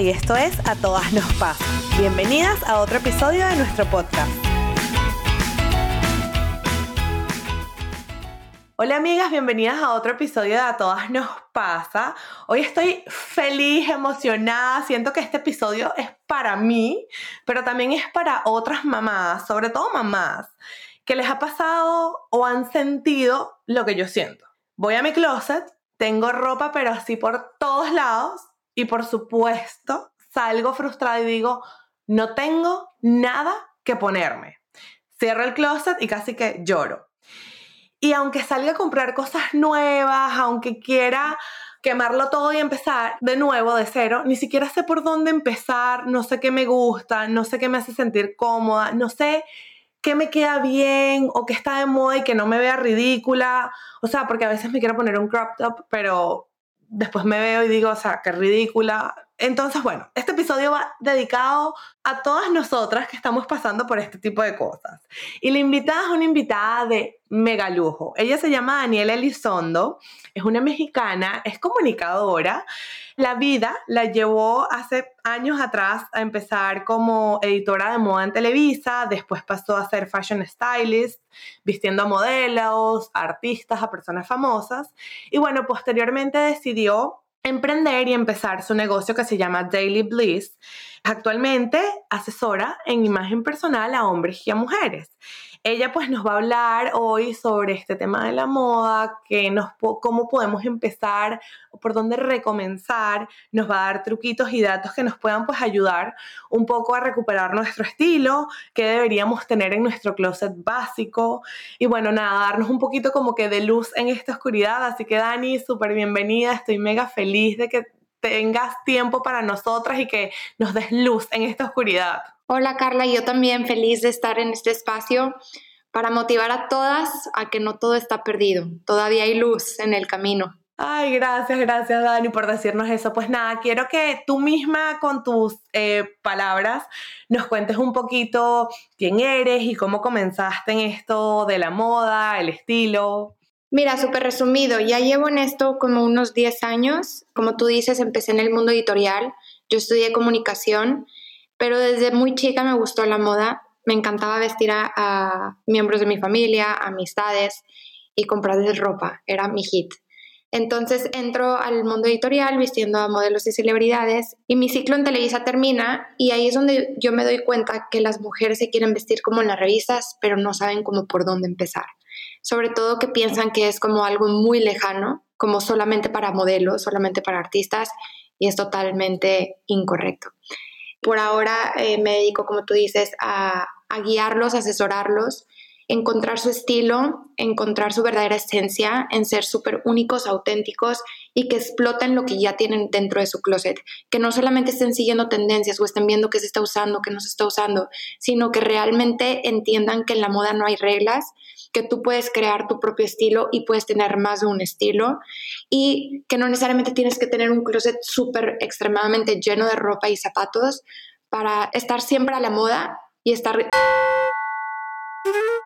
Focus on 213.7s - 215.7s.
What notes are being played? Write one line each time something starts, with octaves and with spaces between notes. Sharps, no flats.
C5 A5 C#6 F#6 B6
G4
G#4
A4
A#4